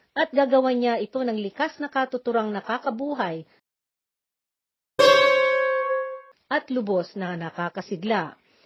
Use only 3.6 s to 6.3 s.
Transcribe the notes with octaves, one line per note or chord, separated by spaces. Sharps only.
C5 C#5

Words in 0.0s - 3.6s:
at gagawan niya ito ng likas na katuturang nakakabuhay